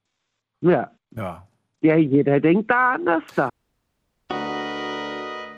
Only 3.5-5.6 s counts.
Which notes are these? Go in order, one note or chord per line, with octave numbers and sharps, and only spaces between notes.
D2 F#4 A#4 B4 D#5